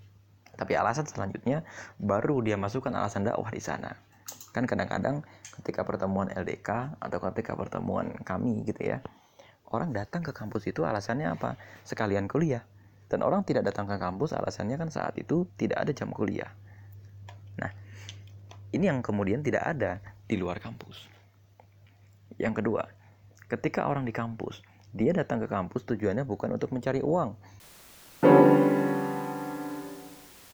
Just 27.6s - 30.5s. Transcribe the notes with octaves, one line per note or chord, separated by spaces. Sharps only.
D3 F3 G3 B3 C#4